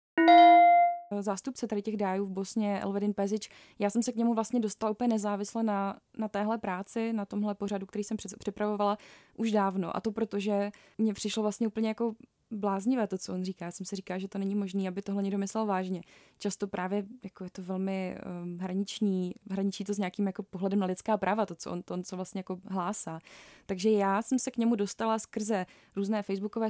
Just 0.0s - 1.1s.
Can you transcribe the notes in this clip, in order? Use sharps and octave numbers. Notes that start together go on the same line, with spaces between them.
E4
F5
F5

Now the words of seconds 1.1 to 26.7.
zástupce tady těch dájů v Bosně, Elvedin Pezič, já jsem se k němu vlastně dostala úplně nezávisle na, na téhle práci, na tomhle pořadu, který jsem připravovala už dávno. A to proto, že mně přišlo vlastně úplně jako bláznivé to, co on říká. Já jsem si říká, že to není možné, aby tohle někdo myslel vážně. Často právě jako je to velmi um, hraniční, hraničí to s nějakým jako pohledem na lidská práva, to, co on, to, co vlastně jako hlásá. Takže já jsem se k němu dostala skrze různé facebookové